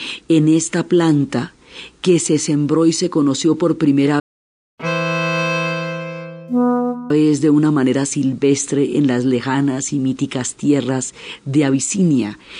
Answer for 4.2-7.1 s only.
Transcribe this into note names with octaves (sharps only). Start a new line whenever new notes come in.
E3 C5
B3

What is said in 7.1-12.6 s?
vez de una manera silvestre en las lejanas y míticas tierras de Abisinia.